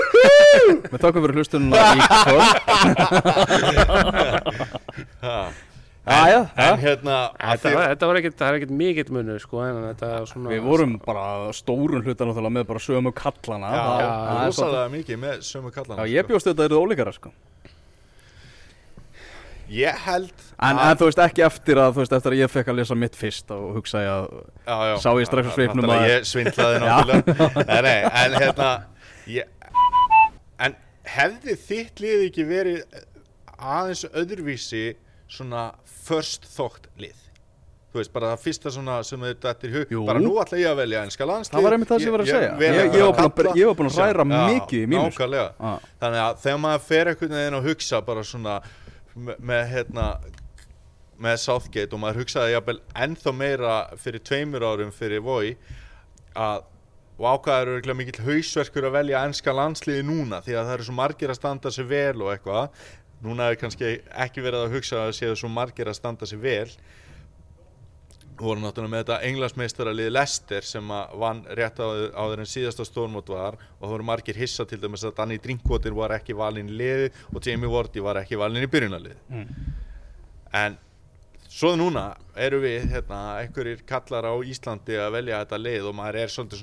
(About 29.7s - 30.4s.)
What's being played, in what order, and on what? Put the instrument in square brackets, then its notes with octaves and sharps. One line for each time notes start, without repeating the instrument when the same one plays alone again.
[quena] B5
B5
A5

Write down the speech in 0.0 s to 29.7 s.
Við þakkum fyrir hlustununa í kvöld En já. hérna að Þetta var, þetta var ekkert, það er ekkert mikill munur sko, en þetta er svona Við vorum bara stórun hlutan náttúrulega með bara sömu kallana. Já, Það- það er rosalega mikið með sömu kallana Já, ég bjóst þetta eru ólíkara sko. Ég held En, en þú veist ekki eftir að, þú veist, eftir að ég fekk að lesa mitt fyrst og hugsa ég að já, já, sá ég strax á svipnum að að- Ég svindlaði náttúrulega. Nei, nei, En hérna ég,